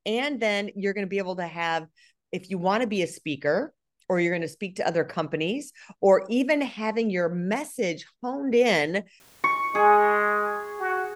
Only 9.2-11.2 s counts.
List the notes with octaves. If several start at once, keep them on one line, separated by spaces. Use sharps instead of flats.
C#6
G#3 G#4
F#4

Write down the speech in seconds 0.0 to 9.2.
And then you're going to be able to have, if you want to be a speaker, or you're going to speak to other companies, or even having your message honed in